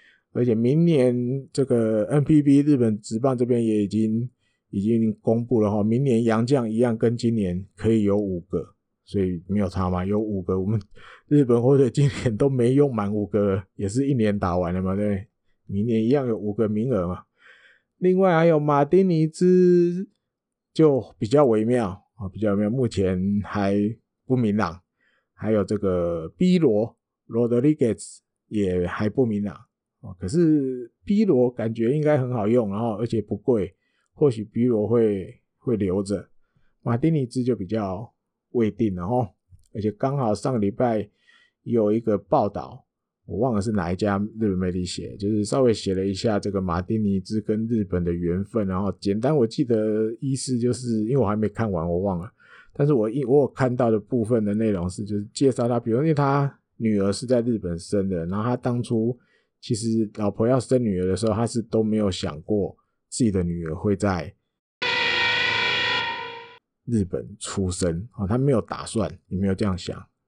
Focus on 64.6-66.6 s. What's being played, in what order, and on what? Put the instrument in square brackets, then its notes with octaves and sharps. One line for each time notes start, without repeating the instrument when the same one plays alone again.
[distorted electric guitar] A#4 B4